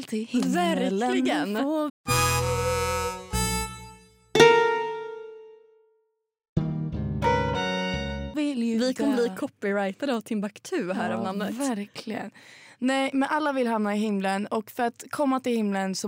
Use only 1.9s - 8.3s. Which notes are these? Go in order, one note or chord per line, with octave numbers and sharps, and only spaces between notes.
E1 B2 E3 B3 B4 G#5 D#6
F#3
A#1 F#3 A4
A4 A#4
D#3 G3 A#3
D2 G#2 C3
C#4 A#4 B4
F#3 F#5 A#5
C#2